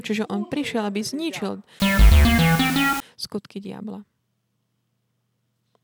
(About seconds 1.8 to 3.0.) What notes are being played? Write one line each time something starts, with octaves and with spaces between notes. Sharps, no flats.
G3
G#1
D2
A#3
E3
C4
C#4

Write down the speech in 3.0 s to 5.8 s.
skutky diabla.